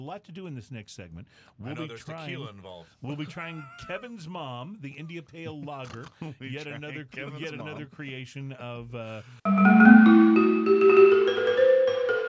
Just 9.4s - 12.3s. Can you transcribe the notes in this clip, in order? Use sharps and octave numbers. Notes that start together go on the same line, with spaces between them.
G3
G3
A3
A3
B3
E4
F#4
G4
G4
F#4
G4
A4
B4
A4
B4
C5
B4
A4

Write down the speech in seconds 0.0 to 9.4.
a lot to do in this next segment. We'll I know be there's trying, tequila involved. We'll be trying Kevin's mom, the India Pale Lager, yet another Kevin's yet mom. another creation of uh,